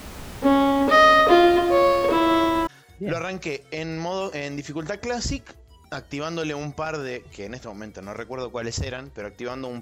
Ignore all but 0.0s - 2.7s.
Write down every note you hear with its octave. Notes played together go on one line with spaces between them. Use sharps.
C#4
D#5
F4
C#5
E4